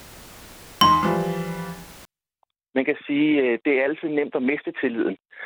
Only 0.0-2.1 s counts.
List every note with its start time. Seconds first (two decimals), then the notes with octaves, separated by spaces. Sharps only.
0.81 E2 D#4 C6
1.03 E3 F3 G3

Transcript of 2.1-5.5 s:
Man kan sige, at det er altid nemt at miste tilliden.